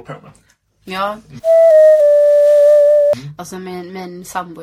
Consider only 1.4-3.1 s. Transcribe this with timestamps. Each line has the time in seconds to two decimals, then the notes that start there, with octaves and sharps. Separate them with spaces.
1.45 E5
1.71 D#5
1.97 D#5
2.00 D5